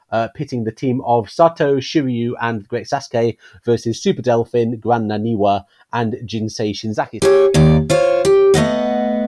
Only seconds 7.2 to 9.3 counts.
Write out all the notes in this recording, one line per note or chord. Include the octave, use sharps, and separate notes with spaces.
G4 G#4 C#5
D#2 D#4 D5
F4 C5 C#5
G4
A3 B3 D#5 F#5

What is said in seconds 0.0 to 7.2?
Uh, pitting the team of Sato, Shiryu, and Great Sasuke versus Super Delphin, Gran Naniwa, and Jinsei Shinzaki.